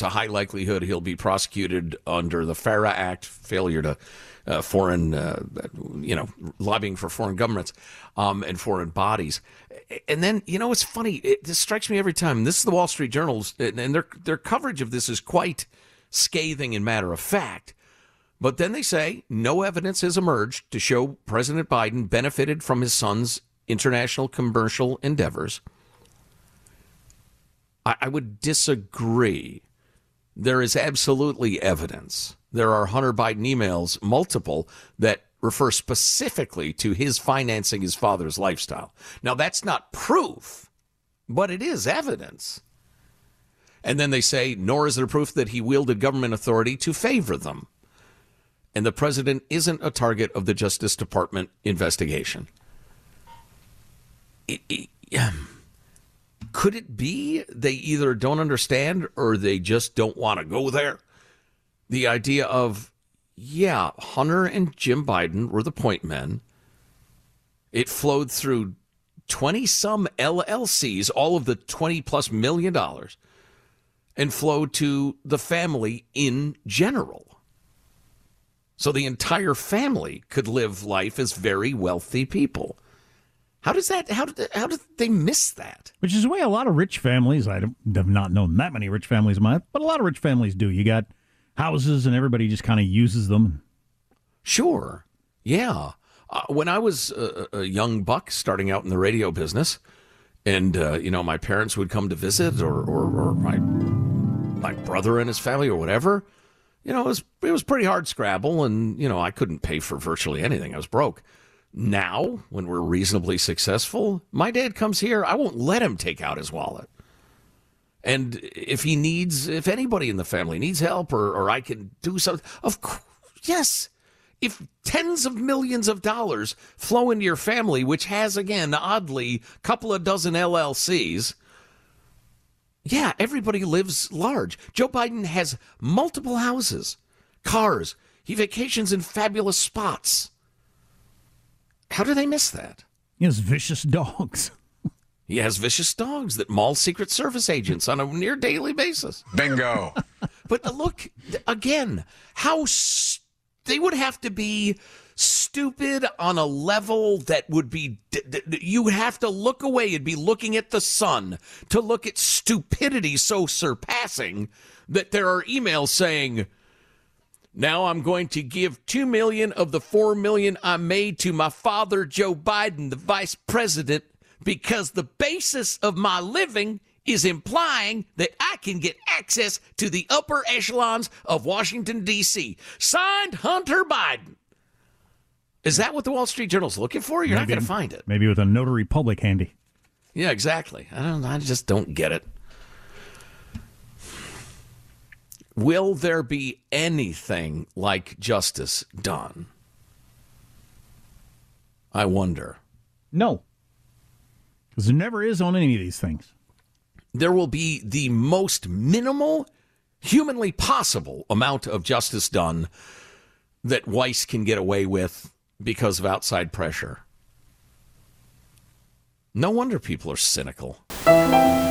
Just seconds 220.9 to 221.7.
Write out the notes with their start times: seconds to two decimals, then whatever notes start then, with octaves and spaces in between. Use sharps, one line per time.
221.07 E3 E5
221.25 C4
221.32 G5
221.44 F2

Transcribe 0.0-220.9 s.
a high likelihood he'll be prosecuted under the FARA Act, failure to uh, foreign, uh, you know, lobbying for foreign governments um, and foreign bodies. And then, you know, it's funny. It, this strikes me every time. This is the Wall Street Journal's, and their their coverage of this is quite scathing and matter of fact. But then they say no evidence has emerged to show President Biden benefited from his son's international commercial endeavors. I, I would disagree. There is absolutely evidence. There are Hunter Biden emails, multiple, that refer specifically to his financing his father's lifestyle. Now, that's not proof, but it is evidence. And then they say, nor is there proof that he wielded government authority to favor them and the president isn't a target of the Justice Department investigation. It- it- um, could it be they either don't understand or they just don't want to go there? The idea of, yeah, Hunter and Jim Biden were the point men. It flowed through 20 some LLCs, all of the 20 plus million dollars, and flowed to the family in general. So the entire family could live life as very wealthy people. How does that? How did how did they miss that? Which is the way a lot of rich families, I have not known that many rich families in my life, but a lot of rich families do. You got houses and everybody just kind of uses them. Sure, yeah. Uh, when I was a, a young buck starting out in the radio business, and uh, you know my parents would come to visit, or, or or my my brother and his family, or whatever. You know, it was it was pretty hard scrabble, and you know I couldn't pay for virtually anything. I was broke. Now, when we're reasonably successful, my dad comes here. I won't let him take out his wallet. And if he needs, if anybody in the family needs help, or or I can do something, of course, yes. If tens of millions of dollars flow into your family, which has again oddly a couple of dozen LLCs, yeah, everybody lives large. Joe Biden has multiple houses, cars. He vacations in fabulous spots. How do they miss that? He has vicious dogs. He has vicious dogs that maul Secret Service agents on a near daily basis. Bingo. but look, again, how s- they would have to be stupid on a level that would be d- d- you have to look away and be looking at the sun to look at stupidity so surpassing that there are emails saying now I'm going to give 2 million of the 4 million I made to my father Joe Biden the vice president because the basis of my living is implying that I can get access to the upper echelons of Washington D.C. Signed Hunter Biden. Is that what the Wall Street Journal's looking for? You're not going to find it. Maybe with a notary public handy. Yeah, exactly. I don't. I just don't get it. Will there be anything like justice done? I wonder. No. Because there never is on any of these things. There will be the most minimal, humanly possible amount of justice done that Weiss can get away with because of outside pressure. No wonder people are cynical.